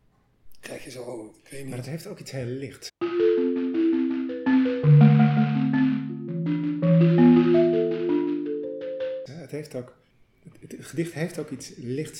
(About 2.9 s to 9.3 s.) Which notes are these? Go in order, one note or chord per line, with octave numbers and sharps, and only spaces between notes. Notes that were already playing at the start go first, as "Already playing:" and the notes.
F4
A4
C4
C4
E4
C4
C4
B4
C4
B4
D3
A3
A3
A3
C4
C4
A3
F4
E3
D4
D4
E3
F4
B3
F4
E5
A4
F4
D4
D4
A4
C5
C5
C5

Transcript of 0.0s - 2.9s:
krijg je zo, oh, ik weet Maar het heeft ook iets heel lichts.